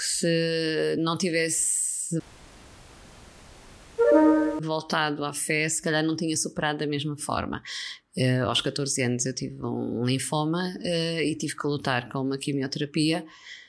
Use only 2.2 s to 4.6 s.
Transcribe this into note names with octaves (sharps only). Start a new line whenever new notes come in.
A#4
D5
D#4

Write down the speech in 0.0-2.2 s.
se não tivesse